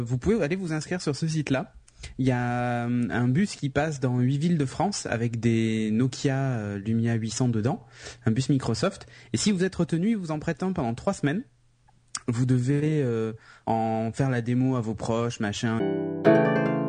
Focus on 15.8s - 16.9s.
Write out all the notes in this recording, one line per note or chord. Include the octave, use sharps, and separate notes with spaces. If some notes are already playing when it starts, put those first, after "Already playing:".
Already playing: G2 E3 G3 F#5
C#3 E3 A3 F#5
G5
D5
C5
F5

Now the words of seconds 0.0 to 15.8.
vous pouvez aller vous inscrire sur ce site-là. Il y a euh, un bus qui passe dans huit villes de France avec des Nokia euh, Lumia 800 dedans, un bus Microsoft. Et si vous êtes retenu, ils vous en prêtent un pendant trois semaines. Vous devez euh, en faire la démo à vos proches, machin